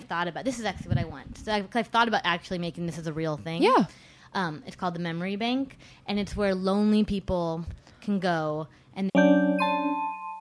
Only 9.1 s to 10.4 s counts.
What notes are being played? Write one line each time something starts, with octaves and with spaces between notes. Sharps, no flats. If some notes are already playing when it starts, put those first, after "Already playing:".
F#3 C#4 D4 D5 G6
A5 C6 D#7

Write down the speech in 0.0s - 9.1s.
thought about. This is actually what I want. So I've, I've thought about actually making this as a real thing. Yeah. Um, it's called the Memory Bank, and it's where lonely people can go and